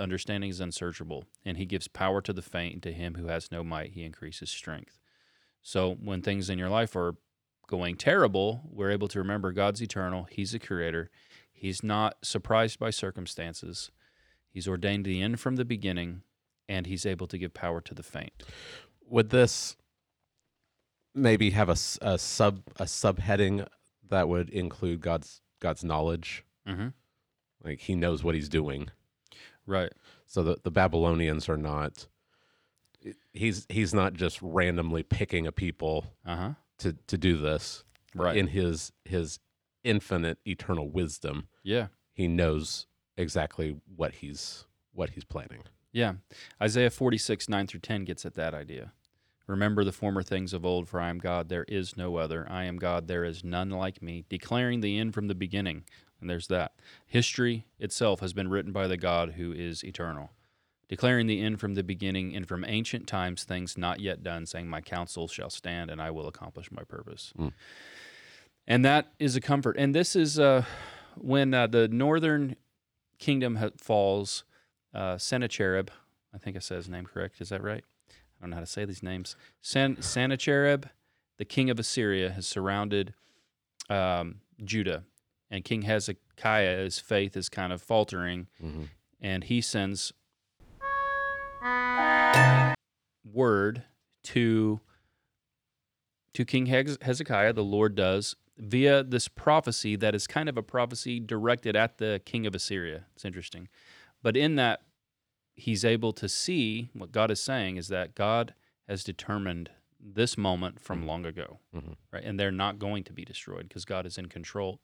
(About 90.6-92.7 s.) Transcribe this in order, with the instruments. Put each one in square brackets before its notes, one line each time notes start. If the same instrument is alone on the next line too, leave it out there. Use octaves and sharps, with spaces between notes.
[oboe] C#5
B3
[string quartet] D#4 [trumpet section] F5 G5
[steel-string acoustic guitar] C3 A5